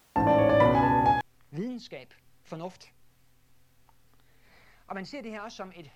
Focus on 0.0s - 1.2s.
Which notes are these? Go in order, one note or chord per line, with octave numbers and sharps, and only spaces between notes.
A1 G#2 A5
D5
C#5
D5
C#2 B2 B5
G#5
A5
G#5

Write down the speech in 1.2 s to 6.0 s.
videnskab, fornuft. Og man ser det her også som et,